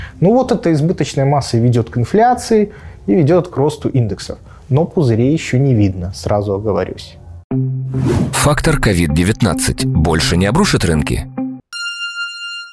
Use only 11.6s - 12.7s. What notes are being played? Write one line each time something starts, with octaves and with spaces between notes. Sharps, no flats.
F6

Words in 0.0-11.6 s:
Ну вот эта избыточная масса ведет к инфляции– и ведет к росту индексов. Но пузырей еще не видно, сразу оговорюсь. Фактор COVID-19 больше не обрушит рынки?